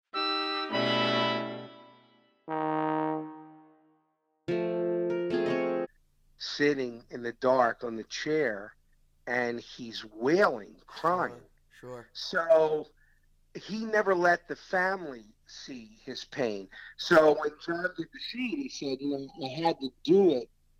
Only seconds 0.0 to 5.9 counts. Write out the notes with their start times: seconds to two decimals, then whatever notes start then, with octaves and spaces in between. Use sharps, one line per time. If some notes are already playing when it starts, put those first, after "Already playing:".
0.14 D#4 G4 E6
0.71 B2 G3 A3 C#4 E4 B5
2.48 D#3
4.48 F3 A3
5.10 A#4
5.30 A3 C4 F4 G#4
5.46 C4 C#5 D#5